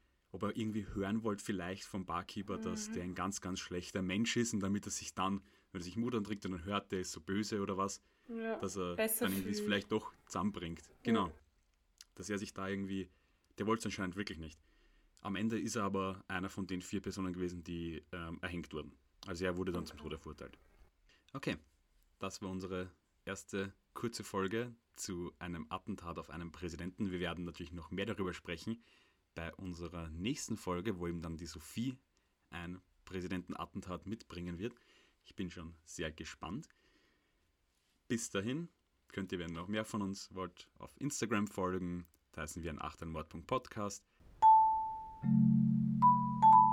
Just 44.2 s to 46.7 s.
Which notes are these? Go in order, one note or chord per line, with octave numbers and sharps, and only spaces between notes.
A5
C#3 F#3 A3
B5
A5
B5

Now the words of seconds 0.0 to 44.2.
Ob er irgendwie hören wollte, vielleicht vom Barkeeper, mhm. dass der ein ganz, ganz schlechter Mensch ist und damit er sich dann, wenn er sich Mut antrinkt und dann hört, der ist so böse oder was, ja, dass er dann irgendwie es vielleicht doch zusammenbringt. Genau. Ja. Dass er sich da irgendwie, der wollte es anscheinend wirklich nicht. Am Ende ist er aber einer von den vier Personen gewesen, die ähm, erhängt wurden. Also er wurde dann zum Tode verurteilt. Okay, das war unsere erste kurze Folge zu einem Attentat auf einen Präsidenten. Wir werden natürlich noch mehr darüber sprechen bei unserer nächsten Folge, wo eben dann die Sophie ein Präsidentenattentat mitbringen wird. Ich bin schon sehr gespannt. Bis dahin könnt ihr, wenn ihr noch mehr von uns wollt, auf Instagram folgen. Da heißen wir ein achtelmord.podcast.